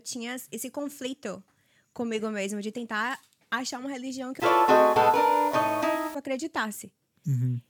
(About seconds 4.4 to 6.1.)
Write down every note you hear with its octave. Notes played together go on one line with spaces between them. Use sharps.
E4 F4 A4 B4 C#5 D5
A3 C4 F#4 G#4 D5 D#5
A2 G#3 B3 A4
D4 A#4 B4
A2 D#4 C#5 D#5
D#4 E4